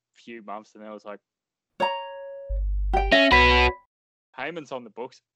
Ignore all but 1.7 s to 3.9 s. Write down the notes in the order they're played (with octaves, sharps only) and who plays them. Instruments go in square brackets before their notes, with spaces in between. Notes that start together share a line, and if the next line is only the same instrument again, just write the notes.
[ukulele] C#5 A#5
[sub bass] G1
[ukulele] G4 G5
[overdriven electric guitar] C#4 [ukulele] E5 [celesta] A#6
[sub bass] C2 [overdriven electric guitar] B3 F#4 [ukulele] C#5 [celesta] B5 B6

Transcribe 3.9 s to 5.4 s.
Heyman's on the books.